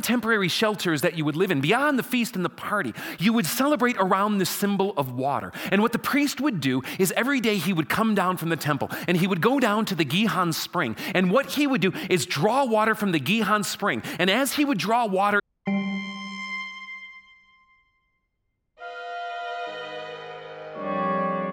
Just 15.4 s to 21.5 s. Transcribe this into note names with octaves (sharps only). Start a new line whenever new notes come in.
G3 C6 D7
B4 D#5 F5
G#2 D#3
F2 G3 D4 C#5